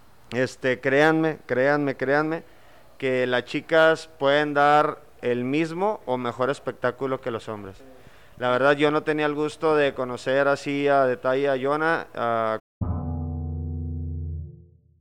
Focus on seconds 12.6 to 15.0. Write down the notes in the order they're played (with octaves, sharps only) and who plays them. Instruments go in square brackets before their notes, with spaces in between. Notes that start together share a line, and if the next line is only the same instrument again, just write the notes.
[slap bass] E2 A#2 D3 B3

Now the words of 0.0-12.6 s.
Este, créanme, créanme, créanme que las chicas pueden dar el mismo o mejor espectáculo que los hombres. La verdad yo no tenía el gusto de conocer así a detalle a Jonah, a